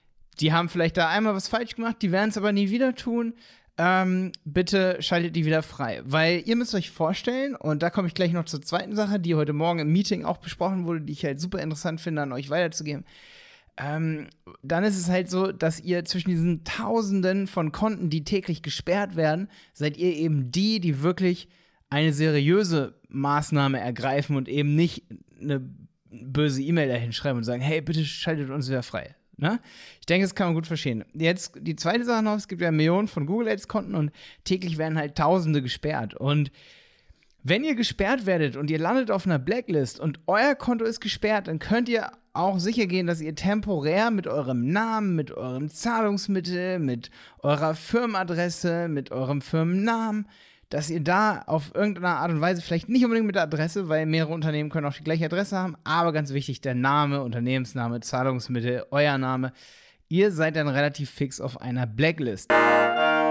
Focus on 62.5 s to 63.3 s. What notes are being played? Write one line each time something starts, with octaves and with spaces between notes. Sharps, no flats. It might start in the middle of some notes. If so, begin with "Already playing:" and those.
Already playing: A#2 G#3 D#4
F5
D#3 A#3 D#4 F5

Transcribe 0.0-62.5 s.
die haben vielleicht da einmal was falsch gemacht, die werden es aber nie wieder tun. Ähm, bitte schaltet die wieder frei. Weil ihr müsst euch vorstellen, und da komme ich gleich noch zur zweiten Sache, die heute Morgen im Meeting auch besprochen wurde, die ich halt super interessant finde, an euch weiterzugeben. Ähm, dann ist es halt so, dass ihr zwischen diesen Tausenden von Konten, die täglich gesperrt werden, seid ihr eben die, die wirklich eine seriöse Maßnahme ergreifen und eben nicht eine böse E-Mail dahin schreiben und sagen, hey, bitte schaltet uns wieder frei. Ne? Ich denke, das kann man gut verstehen. Jetzt die zweite Sache noch, es gibt ja Millionen von Google Ads-Konten und täglich werden halt Tausende gesperrt. Und wenn ihr gesperrt werdet und ihr landet auf einer Blacklist und euer Konto ist gesperrt, dann könnt ihr auch sicher gehen, dass ihr temporär mit eurem Namen, mit eurem Zahlungsmittel, mit eurer Firmenadresse, mit eurem Firmennamen, dass ihr da auf irgendeine Art und Weise, vielleicht nicht unbedingt mit der Adresse, weil mehrere Unternehmen können auch die gleiche Adresse haben, aber ganz wichtig, der Name, Unternehmensname, Zahlungsmittel, euer Name. Ihr seid dann relativ fix auf einer Blacklist.